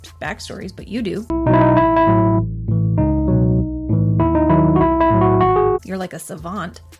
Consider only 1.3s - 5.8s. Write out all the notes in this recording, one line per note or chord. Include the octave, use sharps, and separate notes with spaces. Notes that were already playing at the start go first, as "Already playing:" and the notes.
Already playing: B1 E4
B2 F#3 D#4 E4
D#4
A1 E4
E4
A2 F#3
A1
A2 E3
C#2 D#4
B2 F#3
B1
A2 E3
D#2 E4
D#4
D#3 F#3 E4
F#4
B1 E4
E4
A2 F#3
F#4
G#1 F#4
G#4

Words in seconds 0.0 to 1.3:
backstories, but you do.